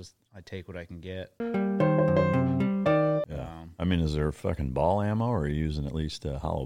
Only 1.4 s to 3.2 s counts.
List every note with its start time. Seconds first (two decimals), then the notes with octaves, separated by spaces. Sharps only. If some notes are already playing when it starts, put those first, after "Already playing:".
Already playing: A#3
1.54 G3
1.80 D#3 C5
1.98 C5
2.08 F#2
2.17 C5
2.33 C3
2.60 G3
2.86 D#3 D5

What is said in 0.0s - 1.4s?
just I take what I can get.